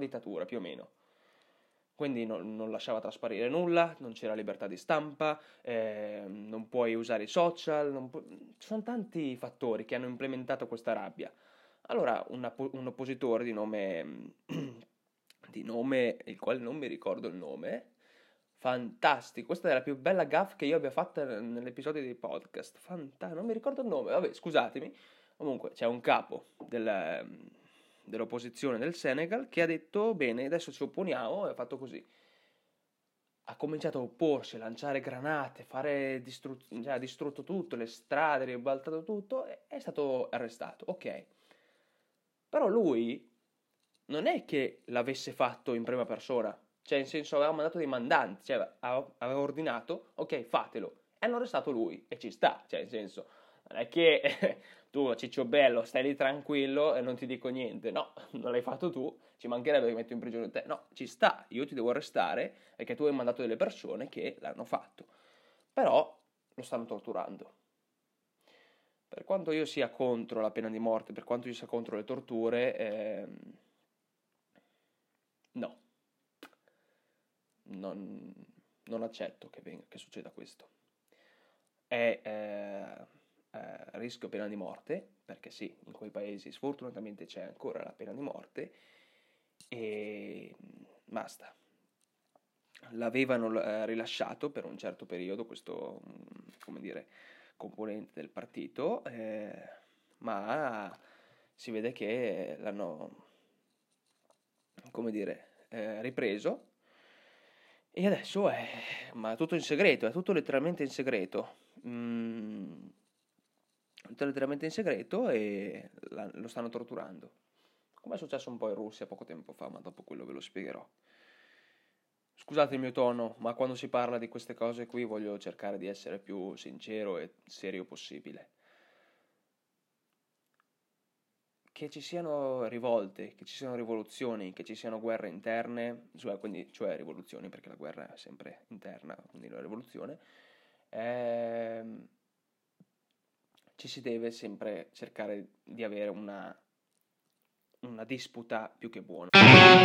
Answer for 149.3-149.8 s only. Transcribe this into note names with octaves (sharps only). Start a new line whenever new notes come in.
G3
A2
C3
F#3